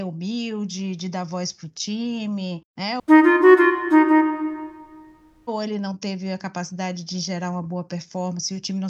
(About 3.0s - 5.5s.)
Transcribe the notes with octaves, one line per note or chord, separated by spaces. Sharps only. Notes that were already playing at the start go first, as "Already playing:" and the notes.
D#4
F4
F#4
F4
D#4
D#4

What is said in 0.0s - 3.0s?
humilde, de dar voz para o time, né?